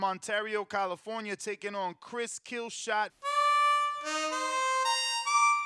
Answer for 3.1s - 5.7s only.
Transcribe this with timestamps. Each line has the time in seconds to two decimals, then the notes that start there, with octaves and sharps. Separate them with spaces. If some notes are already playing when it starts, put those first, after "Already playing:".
3.25 D5
4.04 D#4
4.32 C5
4.85 A#5
5.26 D6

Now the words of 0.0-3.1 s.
Ontario, California, taking on Chris Killshot